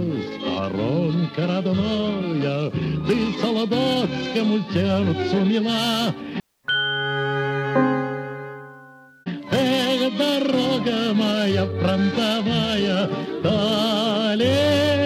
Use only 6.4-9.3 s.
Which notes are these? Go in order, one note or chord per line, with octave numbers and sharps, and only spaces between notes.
C#3 G#4 F#6 G7
C4